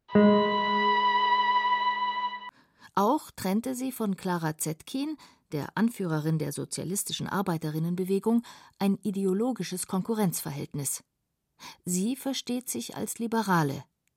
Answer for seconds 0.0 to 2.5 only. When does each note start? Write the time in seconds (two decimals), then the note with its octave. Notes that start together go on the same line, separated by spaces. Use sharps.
0.15 G#3 B5